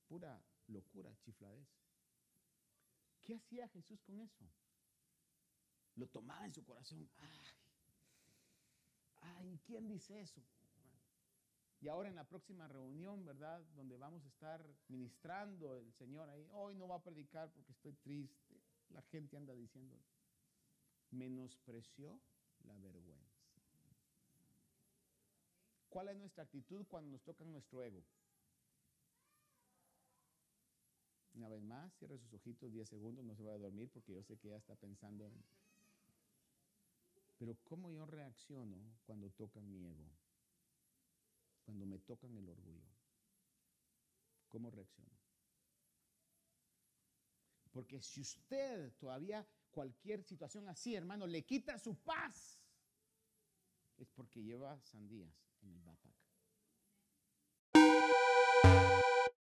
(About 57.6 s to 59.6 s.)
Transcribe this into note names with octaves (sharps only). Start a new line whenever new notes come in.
D#4 B4 G5
F#2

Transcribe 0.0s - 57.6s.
pura locura, chifladez. ¿Qué hacía Jesús con eso? Lo tomaba en su corazón. Ay, ay, ¿quién dice eso? Y ahora en la próxima reunión, ¿verdad? Donde vamos a estar ministrando el Señor ahí, hoy no va a predicar porque estoy triste. La gente anda diciendo, menospreció la vergüenza. ¿Cuál es nuestra actitud cuando nos toca nuestro ego? Una vez más, cierre sus ojitos 10 segundos, no se va a dormir porque yo sé que ya está pensando en... Pero ¿cómo yo reacciono cuando tocan mi ego? Cuando me tocan el orgullo. ¿Cómo reacciono? Porque si usted todavía cualquier situación así, hermano, le quita su paz, es porque lleva sandías en el backpack.